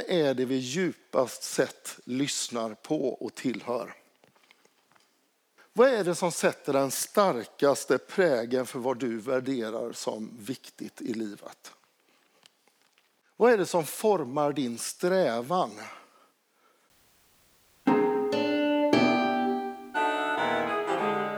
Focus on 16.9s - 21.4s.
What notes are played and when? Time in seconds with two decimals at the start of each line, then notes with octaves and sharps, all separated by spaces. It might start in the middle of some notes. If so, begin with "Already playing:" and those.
17.87 C4 G#4 A#5
18.32 D4
18.93 B3 E4 G4
19.95 F#3 D4 D#4 A4 E5 F#5
20.36 E2 A#2 D#3 B3 E4
20.67 G#4
20.87 E3 F3 G3 C4 G4
20.99 D3 G#3